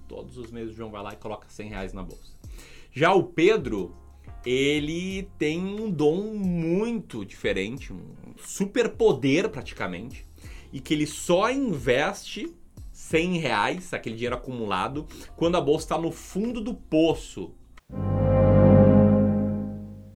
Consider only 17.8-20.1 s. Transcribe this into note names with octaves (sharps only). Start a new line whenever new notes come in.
G1 D#3 G#3 C4